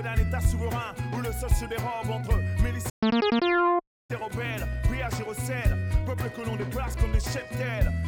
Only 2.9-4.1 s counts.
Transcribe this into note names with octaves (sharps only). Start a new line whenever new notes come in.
A3
A#3
G#4
A#3
F4